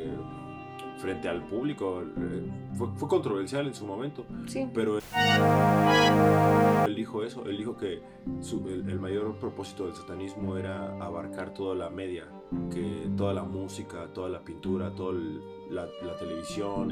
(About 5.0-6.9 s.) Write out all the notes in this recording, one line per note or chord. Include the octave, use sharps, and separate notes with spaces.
G#2 D#3 A#3 F#5 A#5
G#5 B5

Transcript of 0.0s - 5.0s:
frente al público. Eh, fue, controversial en su momento, pero